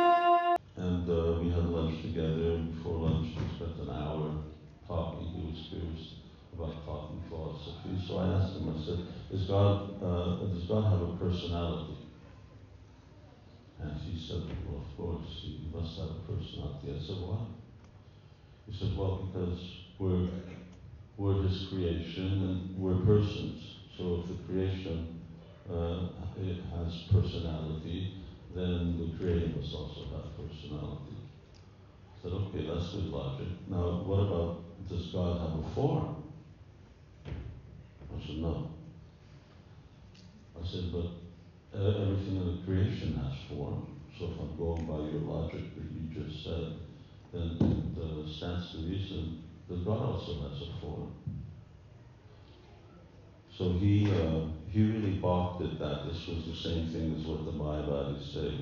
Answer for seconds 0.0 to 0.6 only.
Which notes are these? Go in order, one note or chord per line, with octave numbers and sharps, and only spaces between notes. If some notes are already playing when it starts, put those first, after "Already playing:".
Already playing: F4